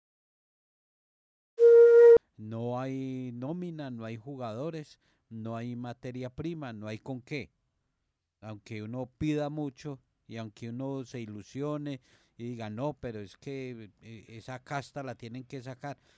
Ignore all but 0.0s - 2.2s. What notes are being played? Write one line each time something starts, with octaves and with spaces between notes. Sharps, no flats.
A#4